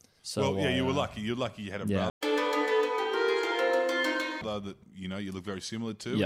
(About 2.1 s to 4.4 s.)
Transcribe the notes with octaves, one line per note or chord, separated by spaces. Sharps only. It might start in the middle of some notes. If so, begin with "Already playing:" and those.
D4 A4
B3
B3
B3 A4
B3
G4
F4 A#4
G#4
F4
C4
C4
F4
D#4
D#4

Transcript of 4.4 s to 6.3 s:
brother that you know you look very similar to, Yep.